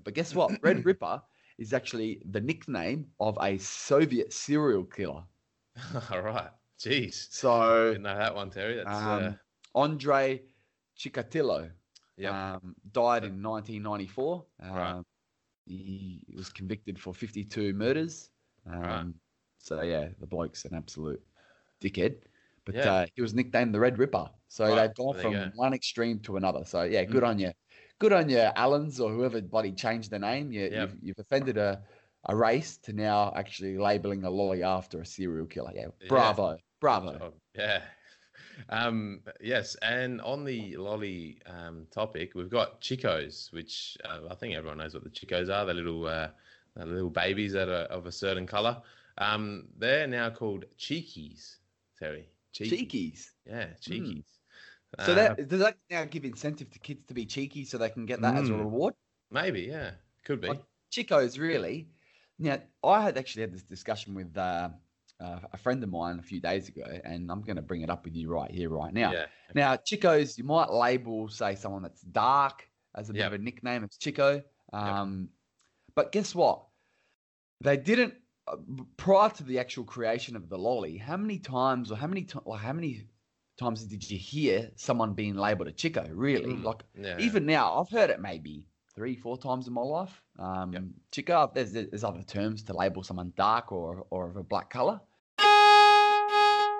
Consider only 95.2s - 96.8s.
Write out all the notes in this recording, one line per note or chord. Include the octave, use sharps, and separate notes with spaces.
G#4
G#4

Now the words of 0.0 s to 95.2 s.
But guess what? Red Ripper is actually the nickname of a Soviet serial killer. All right. Jeez. So Didn't know that one, Terry. That's um, uh, Andre Chikatilo yep. um, died in 1994. Um, Right. He was convicted for 52 murders. Um, Right. So yeah, the bloke's an absolute dickhead. But Yeah. uh, he was nicknamed the Red Ripper. So they've gone from go. one extreme to another. So yeah, good on you. Good on you, Allen's or whoever bloody changed the name. You, Yep. you've, you've offended a, a race to now actually labeling a lolly after a serial killer. Yeah, bravo, bravo. Oh, yeah. Um, yes, and on the lolly um, topic, we've got Chicos, which uh, I think everyone knows what the Chicos are. They're little, uh, they're little babies that are of a certain color. Um, they're now called Cheekies, Terry. Cheekies. Yeah, Cheekies. So Uh, that does that now give incentive to kids to be cheeky so they can get that as a Mm. reward? maybe, yeah, could be. Like Chicos, really. Now, I had actually had this discussion with uh, uh, a friend of mine a few days ago, and I'm going to bring it up with you right here, right now. Yeah. Now, Chicos, you might label, say, someone that's dark as a bit of a nickname. It's Chico. Um, But guess what? They didn't uh, prior to the actual creation of the lolly. How many times, or how many, to, or how many times did you hear someone being labeled a Chico? Really? Mm. Like Yeah. even now, I've heard it maybe three, four times in my life. Um, Yep. Chico, there's, there's other terms to label someone dark or or of a black color.